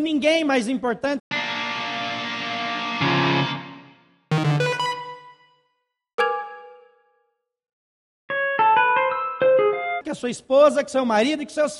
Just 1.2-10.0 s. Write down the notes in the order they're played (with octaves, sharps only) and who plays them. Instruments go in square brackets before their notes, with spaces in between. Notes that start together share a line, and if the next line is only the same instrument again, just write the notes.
[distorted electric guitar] A#3 D4
[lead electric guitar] C#3 F3
[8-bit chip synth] D#3
D3
B4
B5
[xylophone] A#4 B4 G#5 D6 G#6 F7
[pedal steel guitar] C#5
A4
B4
C5
E6
C5
G#4
F5